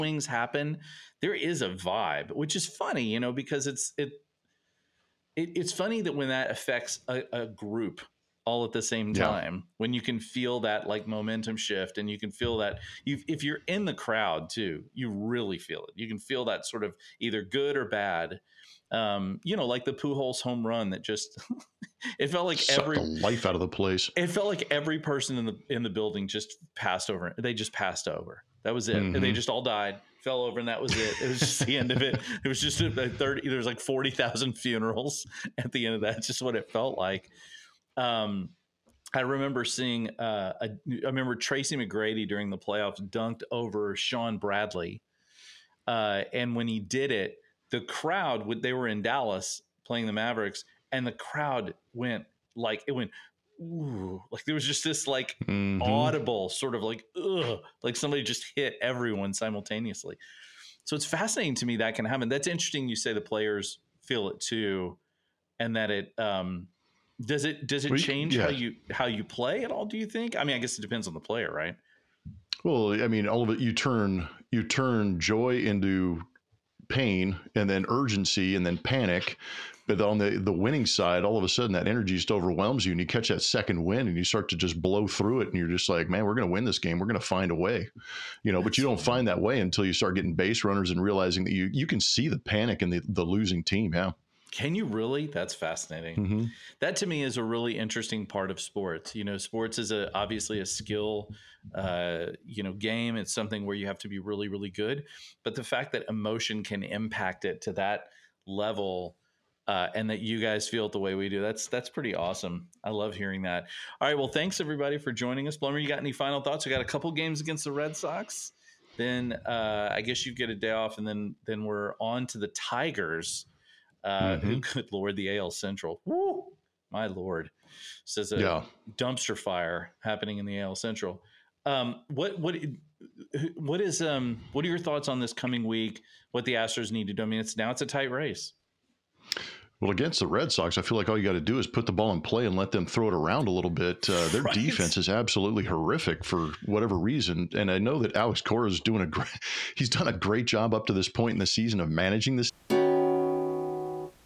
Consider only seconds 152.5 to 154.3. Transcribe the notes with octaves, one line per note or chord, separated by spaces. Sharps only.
D#3 B3 C#4 F#4 G4